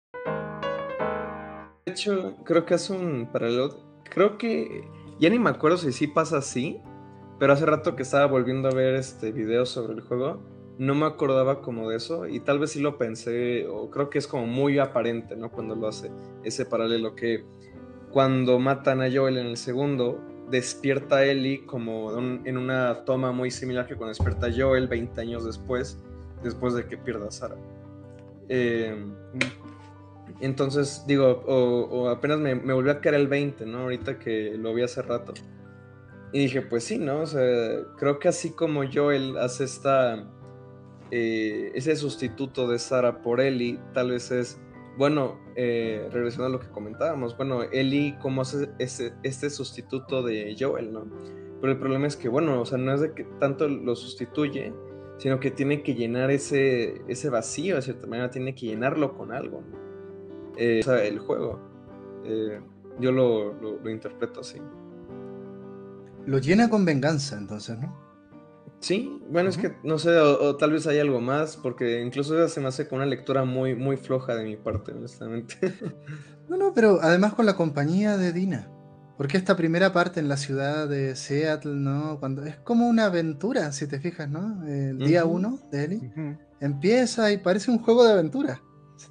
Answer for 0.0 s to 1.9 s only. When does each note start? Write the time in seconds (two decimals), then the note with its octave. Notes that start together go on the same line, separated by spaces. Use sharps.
0.14 B4
0.25 D#2 D#3 G#3 A#4 C5
0.63 B4 C#5
0.78 C#5
0.89 C5
0.99 D#2 D#3 G#3 A4 B4